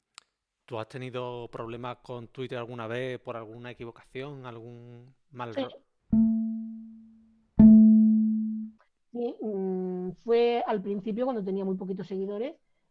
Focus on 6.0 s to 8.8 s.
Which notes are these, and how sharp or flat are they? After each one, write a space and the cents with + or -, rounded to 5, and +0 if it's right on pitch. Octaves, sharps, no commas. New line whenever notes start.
A3 +25
A3 -15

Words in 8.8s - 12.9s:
sí mm, fue al principio cuando tenía muy poquitos seguidores